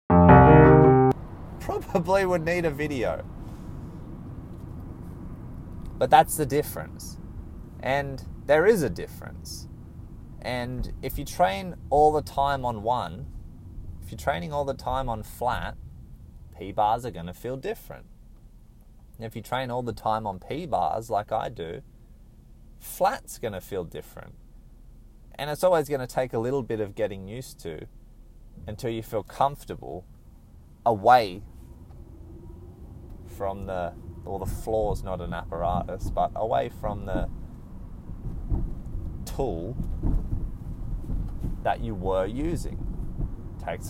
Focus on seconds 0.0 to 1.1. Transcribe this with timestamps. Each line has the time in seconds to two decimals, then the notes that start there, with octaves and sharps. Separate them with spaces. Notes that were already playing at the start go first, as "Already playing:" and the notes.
0.10 F2
0.29 C2
0.47 D#3
0.65 C3
0.84 C3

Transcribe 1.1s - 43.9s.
Probably would need a video. But that's the difference. And there is a difference. And if you train all the time on one, if you're training all the time on flat, P bars are going to feel different. And if you train all the time on P bars like I do, flat's going to feel different. And it's always going to take a little bit of getting used to until you feel comfortable away from the or the floor's not an apparatus, but away from the tool that you were using. Takes